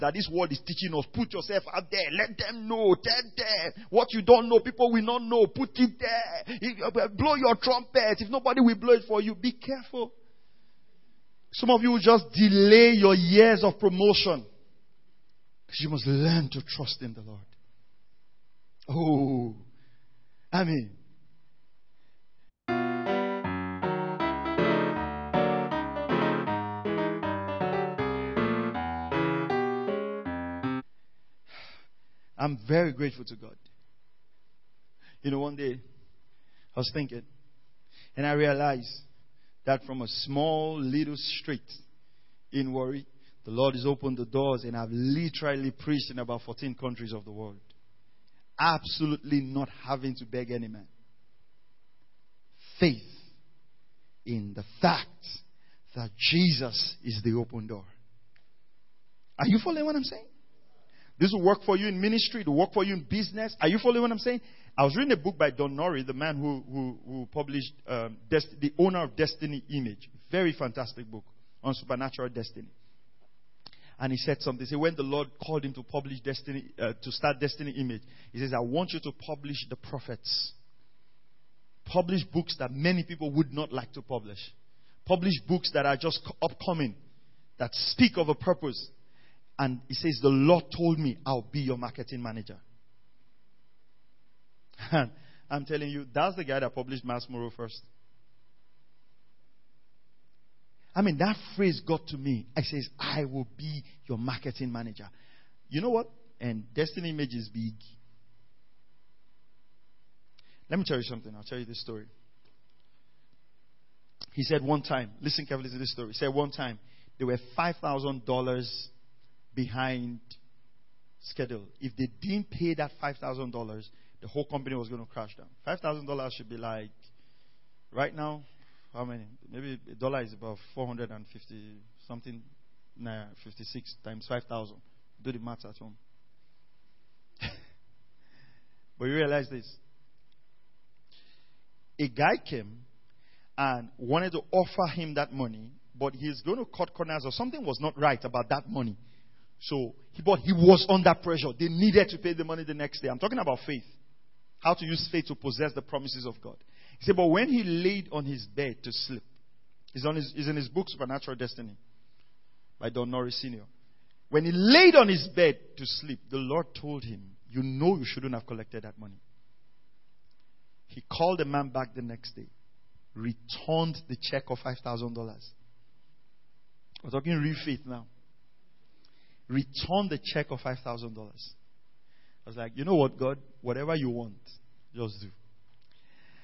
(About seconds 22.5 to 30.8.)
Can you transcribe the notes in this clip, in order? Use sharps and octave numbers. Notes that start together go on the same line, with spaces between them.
B2 F4
G3 B3
F#2
D#3 F#3
C#2 E4
E4
C#3 F3 A3 D4
E4
D#4
D2
D3 F#3 A#3 D4
C#2 D#4
D4
C#3 F3 A3 C4
D#4
G#2 D#4
E3 G#3
D#4
G2 D#4
D4
D3 F#3
G4
C2 G#4
A#2 F3 A3
E2
C#3 E3
B2 G4
G#3 C#4
F2
C3